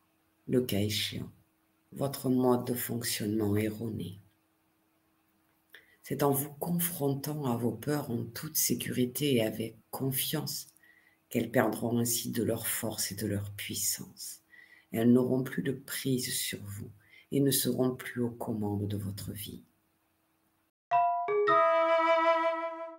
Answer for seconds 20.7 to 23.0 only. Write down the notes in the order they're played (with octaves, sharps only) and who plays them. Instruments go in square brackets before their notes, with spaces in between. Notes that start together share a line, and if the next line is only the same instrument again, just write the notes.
[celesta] F5 B5
G#4
[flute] E4 [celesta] D#6 E6 A#6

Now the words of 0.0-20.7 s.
le cas échéant, votre mode de fonctionnement erroné. C'est en vous confrontant à vos peurs en toute sécurité et avec confiance qu'elles perdront ainsi de leur force et de leur puissance. Elles n'auront plus de prise sur vous et ne seront plus aux commandes de votre vie.